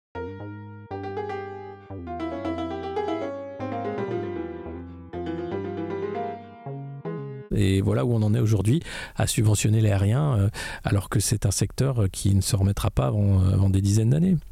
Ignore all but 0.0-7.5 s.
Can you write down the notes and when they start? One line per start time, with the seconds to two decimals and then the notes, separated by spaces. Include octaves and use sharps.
0.15 F2 A#4
0.27 G2
0.40 G#2
0.91 G2 G4
1.03 G4
1.17 G#4
1.29 G4
1.90 G2
1.98 F2
2.06 E2 F4
2.20 E4
2.32 C#4
2.37 G2
2.45 F2 E4
2.58 E4
2.70 G4
2.83 G4
2.96 G#4
3.08 E4
3.13 G#2
3.21 G2 C#4
3.59 G#2 C4
3.72 A#3
3.85 G#3
3.98 A#2 G3
4.08 A#2 F3
4.17 G#2
4.23 G2 F3
4.36 E2 E3
4.66 E2
4.74 F2
5.13 F2 F3
5.26 E3
5.38 F3
5.51 G2 G3
5.64 F3
5.77 E3
5.90 G3
6.02 G#3
6.15 A#3
6.66 C#3
7.05 E3 G#3
7.18 C#3
7.30 C3